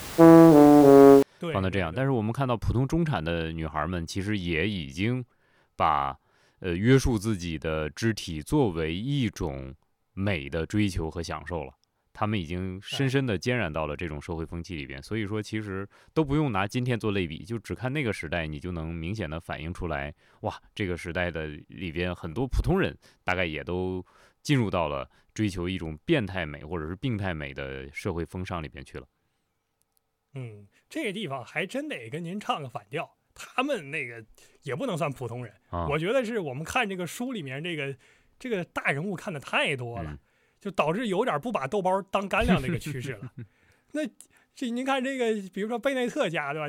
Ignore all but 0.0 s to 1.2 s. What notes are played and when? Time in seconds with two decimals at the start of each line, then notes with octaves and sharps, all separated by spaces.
0.19 E3
0.52 D3
0.83 C#3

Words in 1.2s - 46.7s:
对，放到这样。但是是我们看到普通中产的女孩们，其实也已经把呃约束自己的肢体作为一种美的追求和享受了。她们已经深深的沾染到了这种社会风气里边，所以说其实都不用拿今天做类比，就只看那个时代，你就能明显的反映出来，哇，这个时代的里边很多普通人大概也都进入到了追求一种变态美或者是病态美的社会风尚里边去了。嗯，这个地方还真得跟您唱个反调。他们那个也不能算普通人，啊，我觉得是我们看这个书里面这个这个大人物看的太多了，嗯就导致有点不把豆包当干粮那个趋势了。那这您看这个，比如说贝内特家对吧？